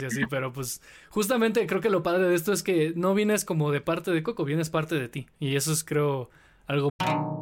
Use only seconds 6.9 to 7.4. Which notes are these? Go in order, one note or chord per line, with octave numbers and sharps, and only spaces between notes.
B2 D3 D#3 F#3